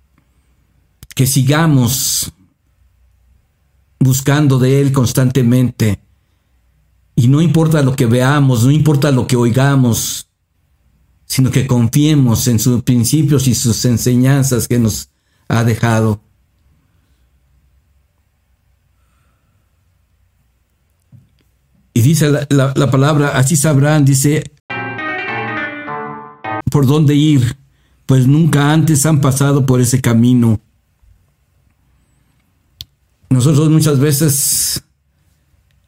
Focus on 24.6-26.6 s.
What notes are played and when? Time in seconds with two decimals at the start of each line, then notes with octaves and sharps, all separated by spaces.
24.70 A#2 F#3 C4 G4
24.98 D#4
25.08 F#4
25.18 G4
25.28 A#2 A3 D4 A4
25.38 G4
25.48 D#4
25.57 D4
25.85 D3 A3 D4
26.44 A2 A3 D#4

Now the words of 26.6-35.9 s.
por dónde ir, pues nunca antes han pasado por ese camino. Nosotros muchas veces,